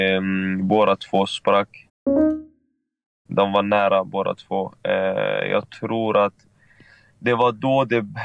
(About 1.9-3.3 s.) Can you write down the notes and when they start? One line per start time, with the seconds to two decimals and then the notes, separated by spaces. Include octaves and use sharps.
2.07 C#4
2.16 D#4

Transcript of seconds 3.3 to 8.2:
De var nära båda två. Uh, jag tror att det var då det,